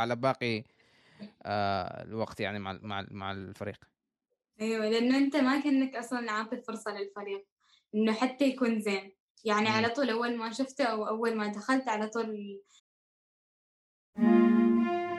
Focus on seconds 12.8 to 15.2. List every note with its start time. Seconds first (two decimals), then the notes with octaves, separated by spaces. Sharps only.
14.17 G#3 A#3 F4
14.77 F4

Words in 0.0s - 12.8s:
على باقي آه الوقت يعني مع مع مع الفريق أيوه لأنه أنت ما كأنك أصلا عاطي فرصه للفريق إنه حتى يكون زين يعني. على طول أول ما شفته أو أول ما دخلت على طول